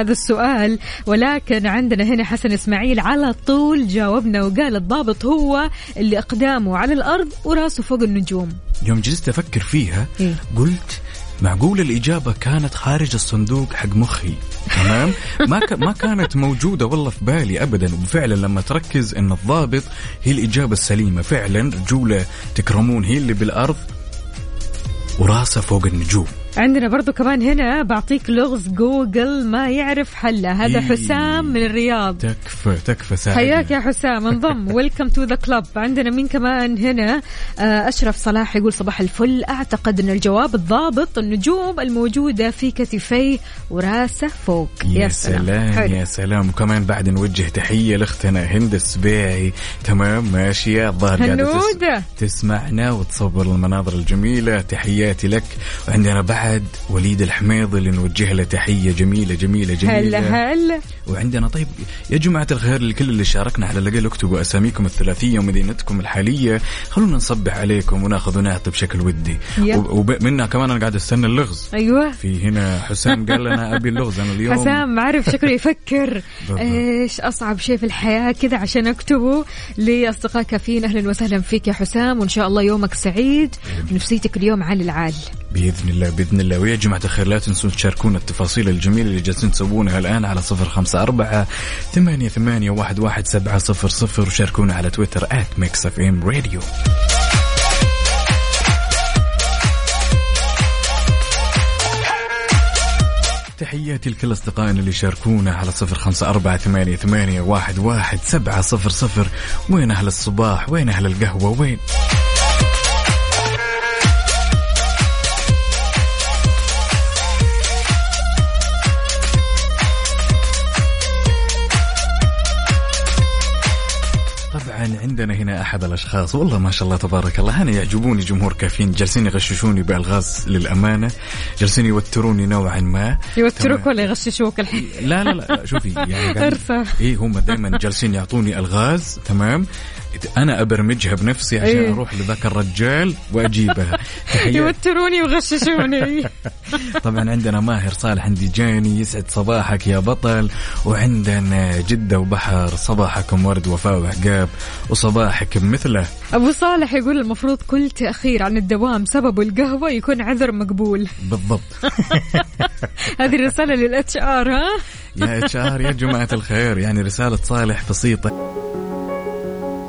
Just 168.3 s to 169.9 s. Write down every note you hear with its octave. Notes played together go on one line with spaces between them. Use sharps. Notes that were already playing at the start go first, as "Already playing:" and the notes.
Already playing: F#3 C#4 G#4
C#5
G#4
F#3
C#4
C#5
G#4
F#3
C#4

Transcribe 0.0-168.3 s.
هذا السؤال. ولكن عندنا هنا حسن إسماعيل على طول جاوبنا وقال الضابط هو اللي إقدامه على الأرض وراسه فوق النجوم. يوم جلست أفكر فيها إيه؟ قلت معقول الإجابة كانت خارج الصندوق حق مخي. تمام؟ ما ك... ما كانت موجودة والله في بالي أبدا. وفعلا لما تركز أن الضابط هي الإجابة السليمة فعلا رجولة تكرمون هي اللي بالأرض. وراسه فوق النجوم. عندنا برضو كمان هنا بعطيك لغز جوجل ما يعرف حله. هذا إيه. حسام من الرياض. تكفى تكفى ساعة حياك يا حسام. انضم. welcome to the club عندنا مين كمان هنا؟ آه، أشرف صلاح يقول صباح الفل. أعتقد إن الجواب الضابط النجوم الموجودة في كتفيه وراسه فوق. يا سلام. حلو. يا سلام. وكمان بعد نوجه تحية لأختنا هند السبيعي. تمام ماشية الظاهر هنودة. تسمعنا وتصور المناظر الجميلة. تحياتي لك. وعندنا بعد وليد الحميض اللي نوجه له تحية جميلة جميلة جميلة. هلا هلا. وعندنا طيب يا جماعة الخير لكل اللي شاركنا على الأقل اكتبوا أساميكم الثلاثية ومدينتكم الحالية. خلونا نصبح عليكم وناخذ ونعطي بشكل ودي. ومنها كمان أنا قاعد أستنى اللغز. أيوه. في هنا حسام قال لنا أبي اللغز أنا اليوم. حسام عارف شكله يفكر. إيش أصعب شيء في الحياة كذا عشان أكتبه؟ لاصدقاء كافيين أهلا وسهلا فيك يا حسام وإن شاء الله يومك سعيد. ونفسيتك اليوم عال العال. بإذن الله بإذن الله. ويا جماعة الخير لا تنسون تشاركونا التفاصيل الجميلة اللي جالسين تسوونها الآن على صفر خمسة أربعة ثمانية ثمانية واحد واحد سبعة صفر صفر وشاركونا على تويتر at Mix FM Radio تحياتي لكل أصدقائنا اللي شاركونا على صفر خمسة أربعة ثمانية ثمانية واحد واحد سبعة صفر صفر. وين أهل الصباح؟ وين أهل القهوة؟ وين؟ عندنا هنا أحد الأشخاص. والله ما شاء الله تبارك الله. أنا يعجبوني جمهور كافيين. جالسين يغششوني بالغاز للأمانة. جالسين يوتروني نوعا ما. يوتروك. ولا يغششوك الحين؟ لا لا لا. شوفي يعني. إيه هم دائما جالسين يعطوني الغاز. تمام. أنا أبرمجها بنفسي عشان إيه. أروح لذاك الرجال وأجيبها. يوتروني ويغششوني. طبعا عندنا ماهر صالح انديجاني يسعد صباحك يا بطل وعندنا جدة وبحر صباحكم ورد وفاء وعقاب وصباحك مثله. أبو صالح يقول المفروض كل تأخير عن الدوام سببه القهوة يكون عذر مقبول. بالضبط. هذه رساله لل HR ها؟ يا HR يا جماعة الخير يعني رسالة صالح بسيطة